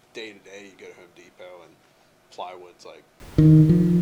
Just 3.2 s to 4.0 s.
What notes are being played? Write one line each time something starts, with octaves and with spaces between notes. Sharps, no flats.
D#3
F3